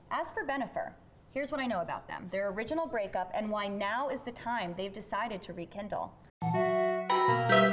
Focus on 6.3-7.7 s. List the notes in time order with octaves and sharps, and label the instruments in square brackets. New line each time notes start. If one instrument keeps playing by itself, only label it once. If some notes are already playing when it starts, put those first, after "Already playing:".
[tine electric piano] A#2 E3 A5 [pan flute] F#5
[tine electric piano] F#3 [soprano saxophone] F#4 [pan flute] E5
[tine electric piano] F#4 G5 [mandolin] A#5 [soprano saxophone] B5 [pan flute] E6
[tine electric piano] B2 [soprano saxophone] A#3
[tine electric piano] G3 [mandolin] G4 E5 [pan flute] B4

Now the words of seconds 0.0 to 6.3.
as for Bennifer, here's what I know about them their original breakup and why now is the time they've decided to rekindle.